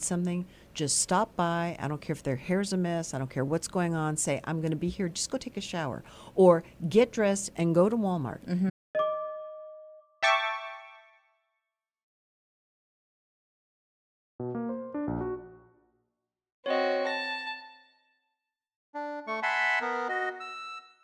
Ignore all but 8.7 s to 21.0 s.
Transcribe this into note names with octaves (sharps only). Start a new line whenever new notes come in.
D#5 D6
E5 G5 A5 C#6 D6
B2
A#3
C5
D4
A#1
F#4
C4 F#4 C#5 D#5
A5 A#6
D4
A3 C#6
E5 F#5 G#5 A5 B5 C6
B3 A#4
F#4 D#5
E6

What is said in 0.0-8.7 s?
something, just stop by. I don't care if their hair's a mess. I don't care what's going on. Say, I'm going to be here. Just go take a shower. Or get dressed and go to Walmart. Mm-hmm.